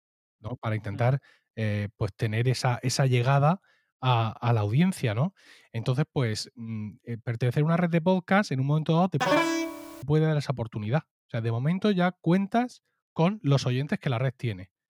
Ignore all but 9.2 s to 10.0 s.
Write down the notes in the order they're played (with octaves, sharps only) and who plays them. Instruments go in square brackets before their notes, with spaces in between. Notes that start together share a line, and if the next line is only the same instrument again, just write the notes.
[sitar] B3
F#3
D4
E4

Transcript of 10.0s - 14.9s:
puede dar esa oportunidad. O sea, de momento ya cuentas con los oyentes que la red tiene.